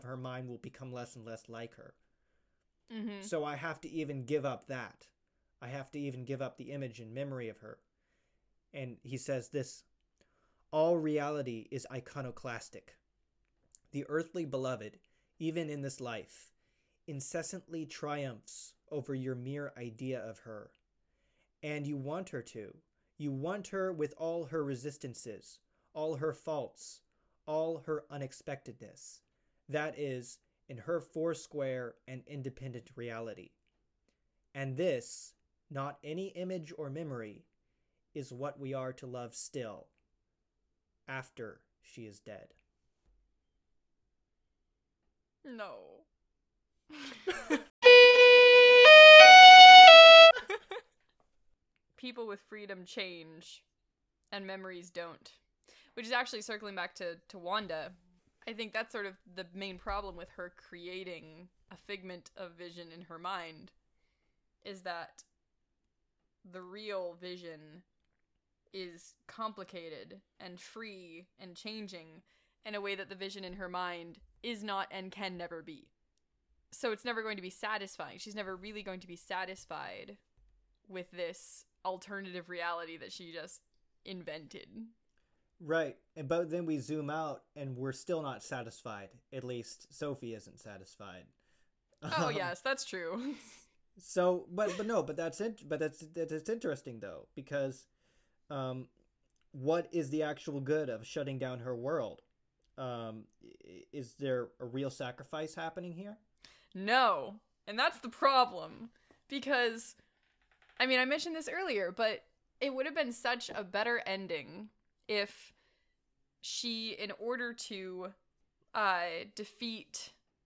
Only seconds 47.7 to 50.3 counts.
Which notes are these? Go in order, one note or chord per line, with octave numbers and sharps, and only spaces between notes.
B4
B4
D#5
F#5
E5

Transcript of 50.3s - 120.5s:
People with freedom change, and memories don't. Which is actually circling back to, to Wanda. I think that's sort of the main problem with her creating a figment of vision in her mind is that the real vision is complicated and free and changing in a way that the vision in her mind is not and can never be. So it's never going to be satisfying. She's never really going to be satisfied with this alternative reality that she just invented. Right. And but then we zoom out and we're still not satisfied. At least Sophie isn't satisfied. Oh yes, that's true. So, but but no, but that's it. But that's that's interesting though because, um, what is the actual good of shutting down her world? Um, is there a real sacrifice happening here? No. And that's the problem. Because, I mean, I mentioned this earlier, but it would have been such a better ending if she, in order to uh, defeat